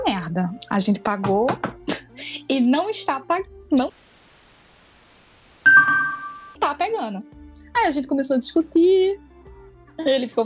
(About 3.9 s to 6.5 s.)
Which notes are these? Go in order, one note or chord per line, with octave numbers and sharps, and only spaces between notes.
G6
D6
D6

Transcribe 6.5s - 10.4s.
tá pegando. Aí a gente começou a discutir. Ele ficou